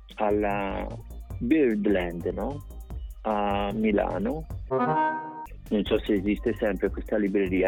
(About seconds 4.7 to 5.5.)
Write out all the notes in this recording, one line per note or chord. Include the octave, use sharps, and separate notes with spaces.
C3
B3
D#3
D#4